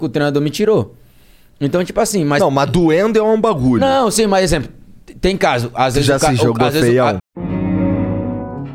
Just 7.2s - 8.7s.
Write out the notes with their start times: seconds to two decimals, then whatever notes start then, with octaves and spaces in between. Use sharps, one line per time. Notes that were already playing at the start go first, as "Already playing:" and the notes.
7.37 G#1 F#2 D#3 F3
7.51 F#3
7.66 F#3
7.80 C#4
7.96 B3
8.10 C#4
8.24 B3
8.39 B3
8.53 C#3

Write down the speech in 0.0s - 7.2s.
Que o treinador me tirou. Então, tipo assim, mas. Não, mas doendo é um bagulho. Não, sim, mas exemplo. Tem caso, às vezes já o ca- se o- jogou às vezes o feião?